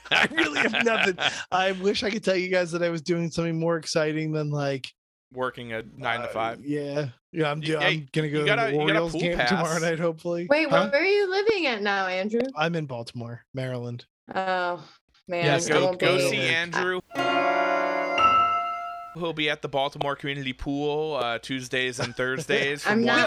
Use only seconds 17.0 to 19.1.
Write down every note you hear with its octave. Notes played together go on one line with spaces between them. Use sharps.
E3 F#3 C#4 D4 F4 F5
E6 F7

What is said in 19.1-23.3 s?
He'll be at the Baltimore Community Pool uh, Tuesdays and Thursdays from I'm one not.